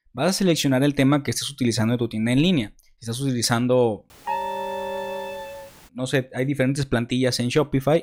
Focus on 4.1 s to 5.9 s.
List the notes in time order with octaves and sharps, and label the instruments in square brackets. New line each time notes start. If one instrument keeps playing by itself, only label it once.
[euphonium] G3 [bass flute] C#5 [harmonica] A5 [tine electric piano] A#5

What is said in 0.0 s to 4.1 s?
Vas a seleccionar el tema que estés utilizando en tu tienda en línea estás utilizando,